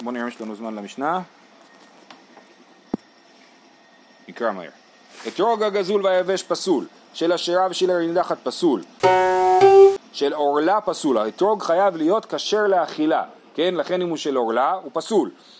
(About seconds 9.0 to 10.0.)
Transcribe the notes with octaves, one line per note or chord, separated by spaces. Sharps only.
F#3
G4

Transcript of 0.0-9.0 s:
בואו נראה אם יש לנו זמן למשנה. נקרא מהר. אתרוג הגזול והיבש פסול, של השירה ושל הנידחת פסול,